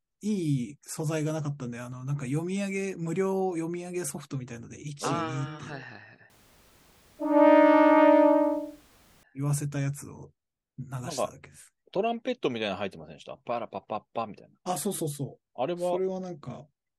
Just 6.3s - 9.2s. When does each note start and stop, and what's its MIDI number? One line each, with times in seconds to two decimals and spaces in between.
7.21 8.77 62
7.21 8.77 63